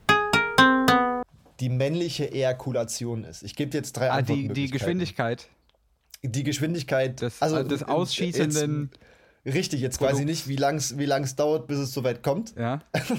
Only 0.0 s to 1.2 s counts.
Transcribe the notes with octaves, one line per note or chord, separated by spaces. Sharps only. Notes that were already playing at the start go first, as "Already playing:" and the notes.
G#4
A#4
C4
B3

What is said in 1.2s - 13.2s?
die männliche Ejakulation ist. Ich gebe dir jetzt drei Ah, die, die Antwortmöglichkeiten. Geschwindigkeit Die Geschwindigkeit des, also, des ausschießenden. Jetzt, richtig, jetzt quasi Produkts. nicht, wie lang es wie lang's dauert, bis es soweit kommt, ja.